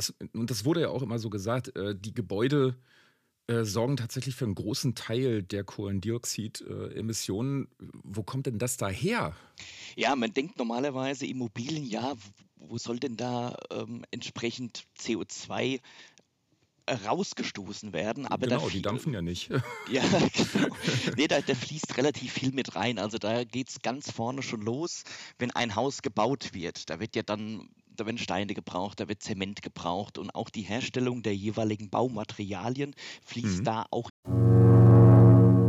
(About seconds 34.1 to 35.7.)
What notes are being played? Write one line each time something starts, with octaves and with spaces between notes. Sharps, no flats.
F#2 A#2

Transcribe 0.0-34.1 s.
es, und das wurde ja auch immer so gesagt, äh, die Gebäude äh, sorgen tatsächlich für einen großen Teil der Kohlendioxidemissionen. Wo kommt denn das daher? Ja, man denkt normalerweise Immobilien, ja, wo soll denn da ähm, entsprechend CO2 rausgestoßen werden. Aber genau, die dampfen ja nicht. Ja, genau. Nee, da, da fließt relativ viel mit rein. Also da geht es ganz vorne schon los, wenn ein Haus gebaut wird. Da wird ja dann da werden Steine gebraucht, da wird Zement gebraucht und auch die Herstellung der jeweiligen Baumaterialien fließt mhm. da auch